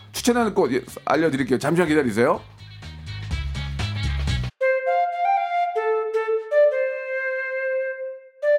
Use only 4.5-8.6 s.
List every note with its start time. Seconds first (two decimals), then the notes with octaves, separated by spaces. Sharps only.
4.61 C5
4.86 F5
5.12 F5
5.25 G5
5.37 F5
5.76 A4
6.14 A4
6.51 D5
6.71 C5
8.42 D5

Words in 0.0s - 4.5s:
추천하는 곳 예, 알려드릴게요. 잠시만 기다리세요.